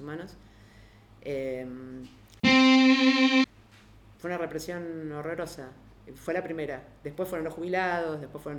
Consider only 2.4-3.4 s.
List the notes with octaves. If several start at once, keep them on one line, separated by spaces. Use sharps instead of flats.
C4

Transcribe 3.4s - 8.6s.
fue una represión horrorosa. Fue la primera. Después fueron los jubilados, después fueron